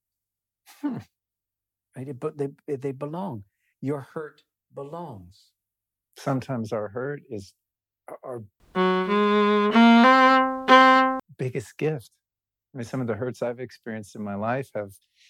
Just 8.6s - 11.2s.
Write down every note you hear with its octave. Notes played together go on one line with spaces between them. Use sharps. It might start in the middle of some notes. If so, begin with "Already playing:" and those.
F#3
G#3
A#3
C4
C4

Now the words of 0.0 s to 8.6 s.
Hmm. Right? But they, they belong. Your hurt belongs. Sometimes our hurt is our